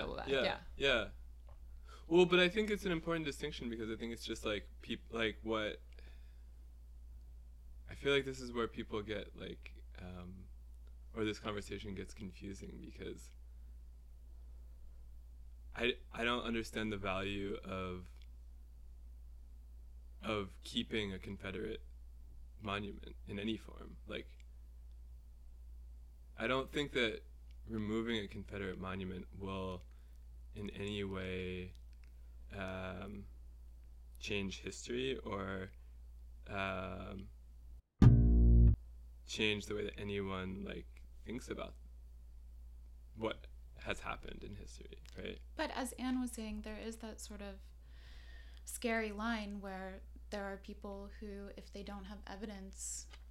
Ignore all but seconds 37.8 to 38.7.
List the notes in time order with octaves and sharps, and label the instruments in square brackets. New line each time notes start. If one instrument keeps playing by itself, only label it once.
[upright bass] A#1 A#2